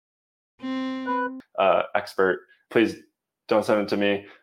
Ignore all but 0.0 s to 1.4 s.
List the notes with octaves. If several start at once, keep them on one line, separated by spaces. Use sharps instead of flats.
C4
B4 F#6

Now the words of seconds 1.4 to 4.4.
uh, expert. Please don't send it to me.